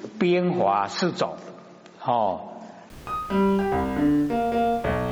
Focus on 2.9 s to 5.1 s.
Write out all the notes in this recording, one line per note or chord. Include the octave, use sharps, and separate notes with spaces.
D#6
G3
G4
C2
D3
A#3
A#3
B1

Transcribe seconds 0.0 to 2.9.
边华四种，哦。